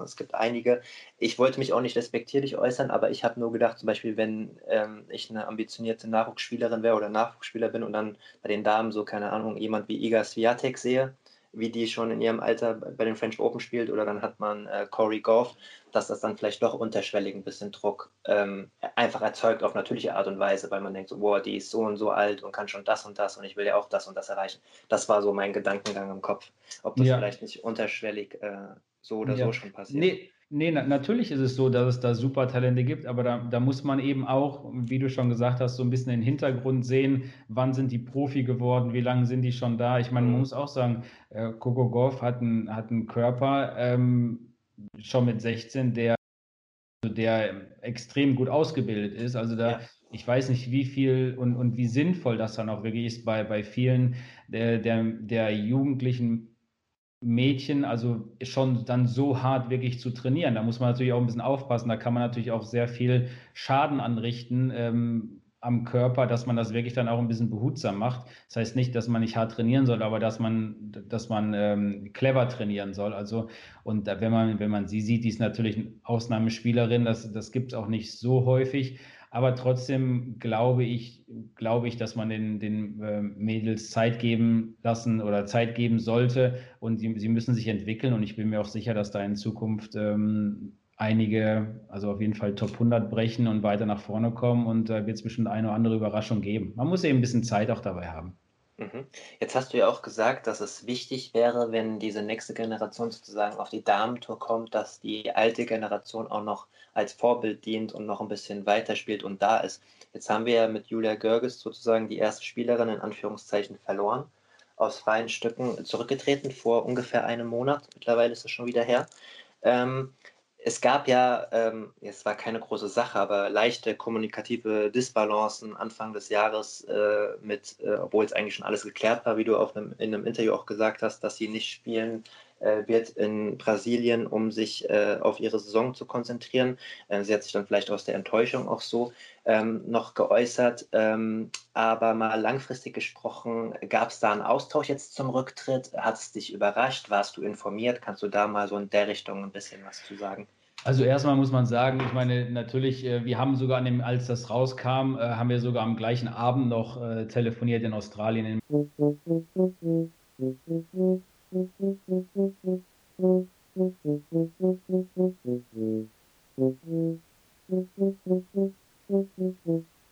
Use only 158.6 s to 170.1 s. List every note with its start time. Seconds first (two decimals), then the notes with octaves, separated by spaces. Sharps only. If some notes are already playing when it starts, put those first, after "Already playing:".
158.71 D3
159.00 D3
159.28 E3
159.56 F#3
159.84 E3
160.40 C3
160.68 E3
160.96 F#3
161.53 F#3
161.81 G3
162.09 F#3
162.37 G3
162.65 F#3
163.21 F#3
163.77 F#3
164.05 D3
164.33 E3
164.62 F#3
164.90 F#3
165.18 F#3
165.46 B2
165.75 A2
166.59 C3
166.86 E3
167.71 F#3
167.99 G3
168.27 F#3
168.56 G3
169.11 G3
169.39 F#3
169.67 E3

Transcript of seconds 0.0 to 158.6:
Es gibt einige. Ich wollte mich auch nicht respektierlich äußern, aber ich habe nur gedacht, zum Beispiel, wenn ähm, ich eine ambitionierte Nachwuchsspielerin wäre oder Nachwuchsspieler bin und dann bei den Damen so, keine Ahnung, jemand wie Iga Swiatek sehe, wie die schon in ihrem Alter bei den French Open spielt, oder dann hat man äh, Corey Goff, dass das dann vielleicht doch unterschwellig ein bisschen Druck ähm, einfach erzeugt auf natürliche Art und Weise, weil man denkt, so, boah, die ist so und so alt und kann schon das und das und ich will ja auch das und das erreichen. Das war so mein Gedankengang im Kopf, ob das ja. vielleicht nicht unterschwellig äh, so oder ja. so schon passiert. Nee, nee na, natürlich ist es so, dass es da super Talente gibt, aber da, da muss man eben auch, wie du schon gesagt hast, so ein bisschen den Hintergrund sehen, wann sind die Profi geworden, wie lange sind die schon da. Ich meine, man mhm. muss auch sagen, äh, Coco Goff hat, ein, hat einen Körper ähm, schon mit 16, der der extrem gut ausgebildet ist. Also da, ja. ich weiß nicht, wie viel und, und wie sinnvoll das dann auch wirklich ist bei, bei vielen der, der, der Jugendlichen Mädchen, also schon dann so hart wirklich zu trainieren. Da muss man natürlich auch ein bisschen aufpassen. Da kann man natürlich auch sehr viel Schaden anrichten ähm, am Körper, dass man das wirklich dann auch ein bisschen behutsam macht. Das heißt nicht, dass man nicht hart trainieren soll, aber dass man, dass man ähm, clever trainieren soll. Also und wenn man, wenn man sie sieht, die ist natürlich eine Ausnahmespielerin. Das, das gibt es auch nicht so häufig. Aber trotzdem glaube ich, glaube ich, dass man den, den äh, Mädels Zeit geben lassen oder Zeit geben sollte und die, sie müssen sich entwickeln und ich bin mir auch sicher, dass da in Zukunft ähm, einige, also auf jeden Fall Top 100 brechen und weiter nach vorne kommen und da äh, wird es bestimmt eine oder andere Überraschung geben. Man muss eben ein bisschen Zeit auch dabei haben. Mhm. Jetzt hast du ja auch gesagt, dass es wichtig wäre, wenn diese nächste Generation sozusagen auf die Damentour kommt, dass die alte Generation auch noch als Vorbild dient und noch ein bisschen weiterspielt und da ist. Jetzt haben wir ja mit Julia Görges sozusagen die erste Spielerin in Anführungszeichen verloren, aus freien Stücken zurückgetreten vor ungefähr einem Monat. Mittlerweile ist es schon wieder her. Ähm, es gab ja, ähm, es war keine große Sache, aber leichte kommunikative Disbalancen Anfang des Jahres äh, mit, äh, obwohl es eigentlich schon alles geklärt war, wie du auf einem, in einem Interview auch gesagt hast, dass sie nicht spielen äh, wird in Brasilien, um sich äh, auf ihre Saison zu konzentrieren. Äh, sie hat sich dann vielleicht aus der Enttäuschung auch so ähm, noch geäußert. Ähm, aber mal langfristig gesprochen, gab es da einen Austausch jetzt zum Rücktritt? Hat es dich überrascht? Warst du informiert? Kannst du da mal so in der Richtung ein bisschen was zu sagen? Also erstmal muss man sagen, ich meine, natürlich, äh, wir haben sogar an dem, als das rauskam, äh, haben wir sogar am gleichen Abend noch äh, telefoniert in Australien, in